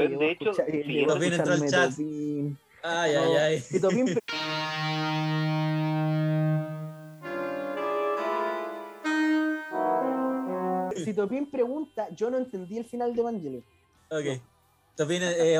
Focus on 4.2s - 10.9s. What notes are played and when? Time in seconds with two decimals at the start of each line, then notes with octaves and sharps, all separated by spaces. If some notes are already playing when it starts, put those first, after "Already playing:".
4.29 D#3 A#4
7.22 G2 C#4 D4 F4
7.75 E4 G#4 D5
8.16 G#3 A3 E4 F4 B4
9.04 D#4
9.72 E3 F#3 A#3 D#4 E4 F#4
10.01 C4
10.46 F#3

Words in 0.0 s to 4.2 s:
De- llegó de hecho, sí, Topín entró al chat. Topín. Ay, No, ay, ay. Si Topín,